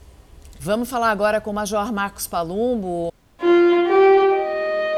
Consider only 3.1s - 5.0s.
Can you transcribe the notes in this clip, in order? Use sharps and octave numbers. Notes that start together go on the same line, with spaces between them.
F4
G4
D#5